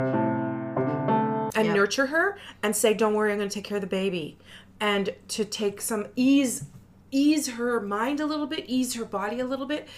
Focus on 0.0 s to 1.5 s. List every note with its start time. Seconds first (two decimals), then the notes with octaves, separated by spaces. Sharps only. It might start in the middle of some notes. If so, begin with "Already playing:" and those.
Already playing: C3
0.13 A2
0.77 C3
0.87 D3
0.98 D3
1.08 A3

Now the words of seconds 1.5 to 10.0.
and Yeah. nurture her, and say, "Don't worry, I'm going to take care of the baby," and to take some ease ease her mind a little bit, ease her body a little bit.